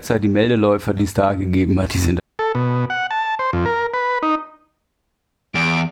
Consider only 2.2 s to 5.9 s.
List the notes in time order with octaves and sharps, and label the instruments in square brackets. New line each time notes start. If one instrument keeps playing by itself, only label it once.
[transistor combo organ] A4
B2
F#5
A5
C5
F2
A#4
B4
D#4
[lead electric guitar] E2 [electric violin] D7